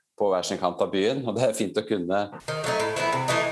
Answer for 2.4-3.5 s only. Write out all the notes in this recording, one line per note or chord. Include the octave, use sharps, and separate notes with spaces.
D#3
F#3 A3 D#4
A2
E3 B3 E4
C3
E3 A3 D#4